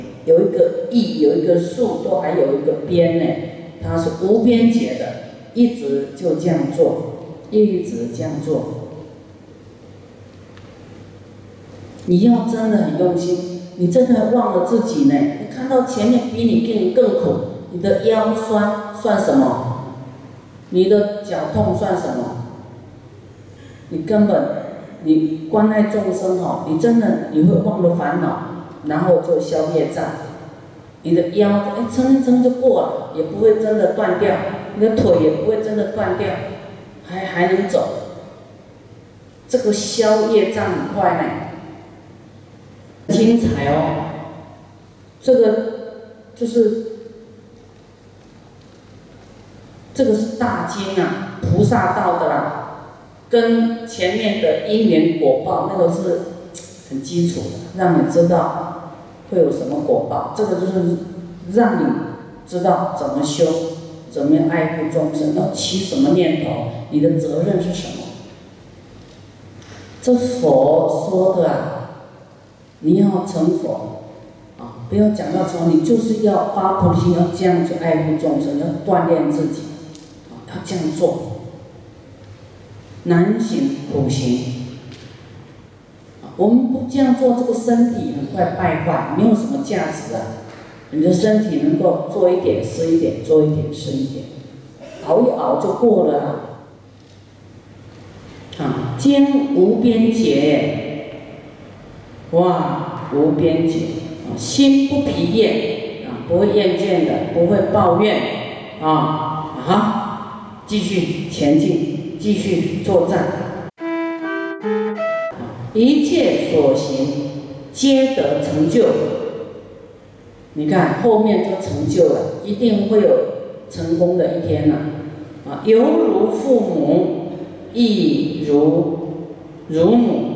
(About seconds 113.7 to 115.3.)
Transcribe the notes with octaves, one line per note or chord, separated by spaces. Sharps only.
E4
E4 G4
G#3 A4
E5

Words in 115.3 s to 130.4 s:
一切所行皆得成就。你看后面就成就了，一定会有成功的一天了啊，犹如父母，亦如如母，